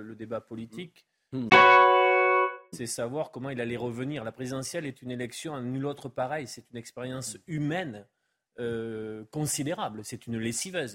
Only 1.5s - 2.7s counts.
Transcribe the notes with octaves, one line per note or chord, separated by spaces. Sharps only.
F#4 B4 C#5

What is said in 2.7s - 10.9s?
c'est savoir comment il allait revenir. La présidentielle est une élection à nul autre pareil. C'est une expérience humaine euh, considérable. C'est une lessiveuse.